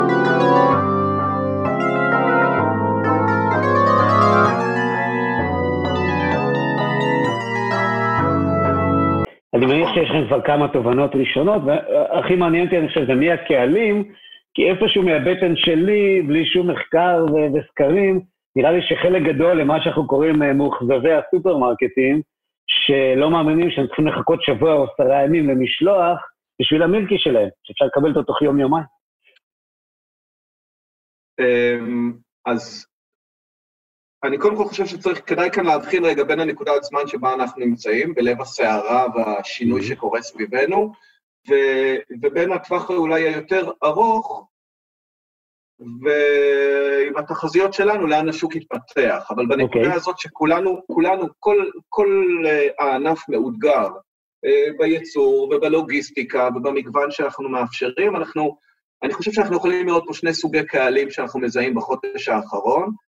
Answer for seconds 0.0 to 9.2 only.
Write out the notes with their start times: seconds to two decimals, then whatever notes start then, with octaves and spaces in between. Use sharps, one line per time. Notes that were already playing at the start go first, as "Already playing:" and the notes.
Already playing: C#3 F3 A3 C4 F#4 G4
0.09 B4
0.25 C#3 F3 A3 C4 B4
0.40 C#5
0.55 D5
0.71 G2 D3 G3 C4
1.18 G2 D3 G3 C4
1.65 C#3 F3 G#3 C4 E5
1.80 F5
1.96 E5
2.12 C#3 F3 G#3 C4 A#4
2.27 B4
2.42 A#4
2.57 G#2 E3 A3 C4
3.04 G#2 E3 A3 C4 A4
3.28 A#4
3.51 G#2 F3 G#3 B3 C5
3.63 C#5
3.75 D5
3.86 D#5
3.98 G#2 F3 G#3 B3 D5
4.09 E5
4.21 F5
4.32 G5
4.44 B2 F#3 A#3 G#5
4.60 A5
4.76 B5
4.91 B2 F#3 A#3
5.38 F2 D3 F#3 B3
5.84 F2 D3 F#3 B3 B5
5.95 A5
6.08 G#5
6.20 G5
6.31 C#3 E3 G#3 B3 A5
6.55 A#5
6.78 C#3 E3 G#3 B3 B5
7.01 A#5
7.24 A#2 G3 A#3 B5
7.40 A#5
7.55 G#5
7.71 A#2 G3 A#3 E5
8.18 F#2 C#3 E3 A3
8.64 F#2 C#3 E3 A3